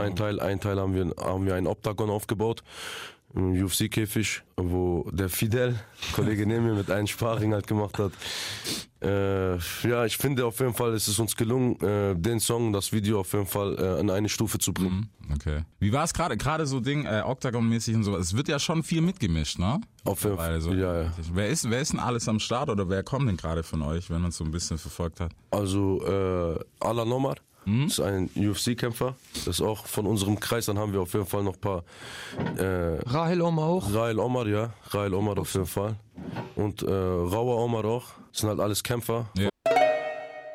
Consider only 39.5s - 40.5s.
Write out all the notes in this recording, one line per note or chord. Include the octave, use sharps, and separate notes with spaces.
E5
A#4
F#5
D#5